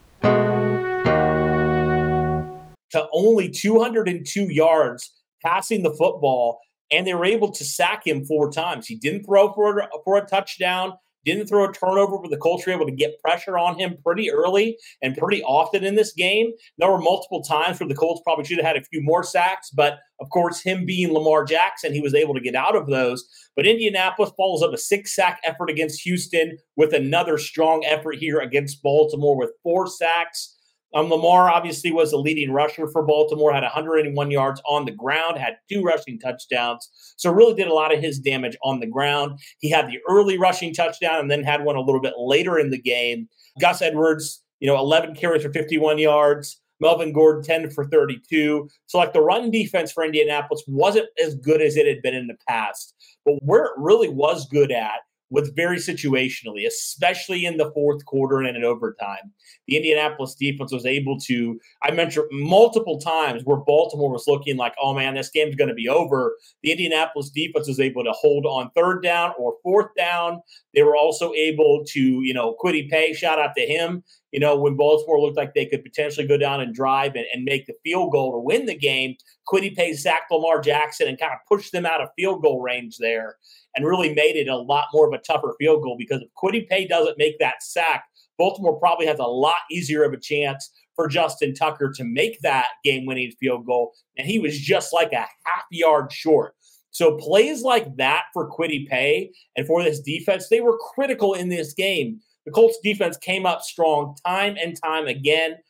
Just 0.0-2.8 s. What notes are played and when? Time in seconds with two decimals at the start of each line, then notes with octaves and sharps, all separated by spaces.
0.24 B2 G#3 A3 F#4
1.06 D#2 A#3